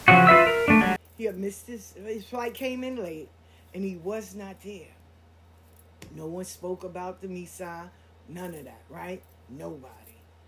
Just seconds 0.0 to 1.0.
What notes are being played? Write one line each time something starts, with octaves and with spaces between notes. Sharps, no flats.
C#3 F3 F#3 F#4
F4 B4 E5 E6
A#4
A3 D4
F#3 G3